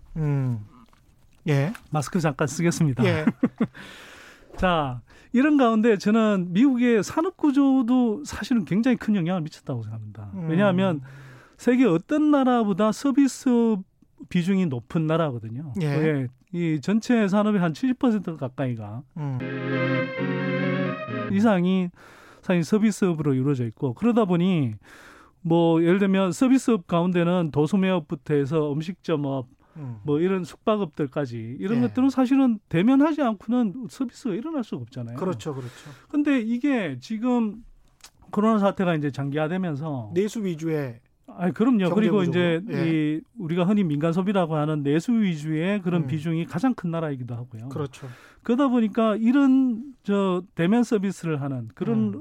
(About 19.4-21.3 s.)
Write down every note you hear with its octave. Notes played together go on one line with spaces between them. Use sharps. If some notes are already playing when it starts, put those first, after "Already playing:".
Already playing: C3 F3 C4 D#4 G#4
C5
C#3 F#3 C4 A#4
C5
C#5
D#5
A#2 G#3 C4 D#5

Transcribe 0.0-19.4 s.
음. 예. 마스크 잠깐 쓰겠습니다. 예. 자, 이런 가운데 저는 미국의 산업 구조도 사실은 굉장히 큰 영향을 미쳤다고 생각합니다. 음. 왜냐하면 세계 어떤 나라보다 서비스 비중이 높은 나라거든요. 예. 이 전체 산업의 한 70% 가까이가 음.